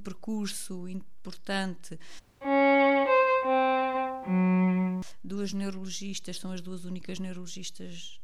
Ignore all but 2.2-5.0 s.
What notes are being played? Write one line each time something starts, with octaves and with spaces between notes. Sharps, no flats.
C#4
C5
C4
F#3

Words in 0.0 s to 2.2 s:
percurso importante.